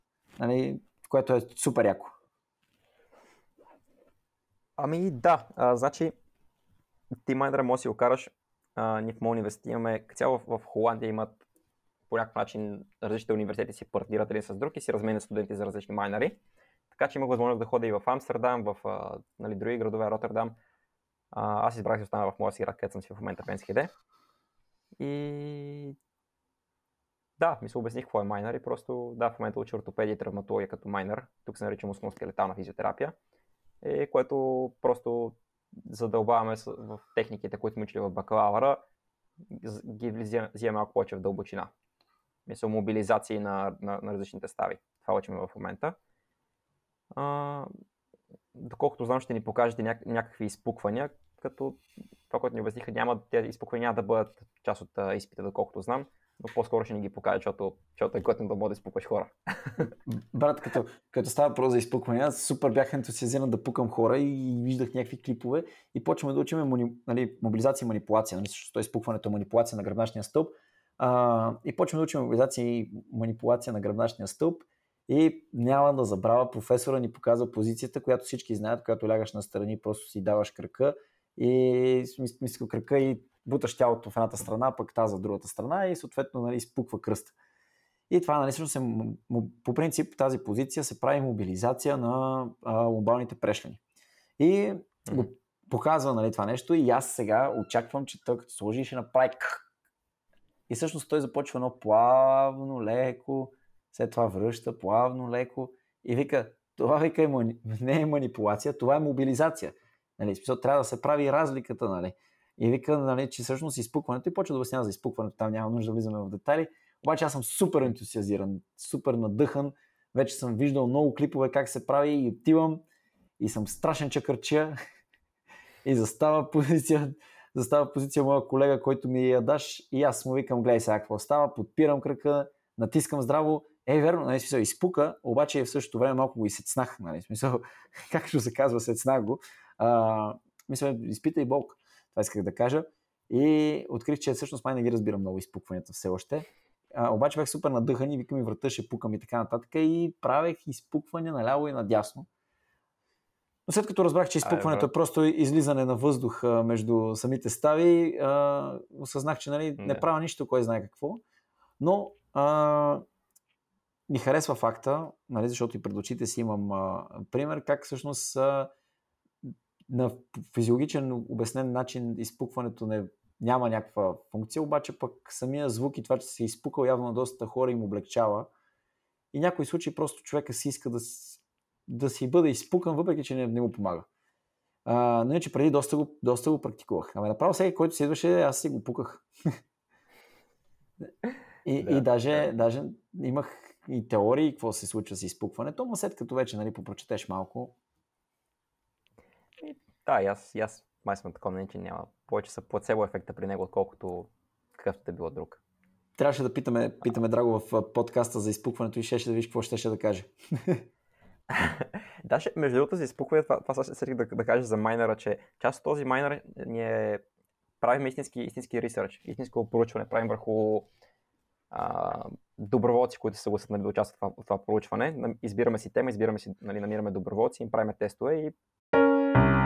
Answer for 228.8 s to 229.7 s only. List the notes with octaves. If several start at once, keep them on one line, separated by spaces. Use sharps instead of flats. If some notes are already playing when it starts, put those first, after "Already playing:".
C#4 A#4
C2